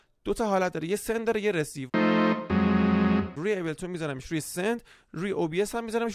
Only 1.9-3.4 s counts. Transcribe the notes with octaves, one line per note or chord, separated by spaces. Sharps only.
F3 A3 D#4 C5
F2 F#3 G#3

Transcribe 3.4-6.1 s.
روی Ableton میذارمش. روی send روی OBS هم میذارمش.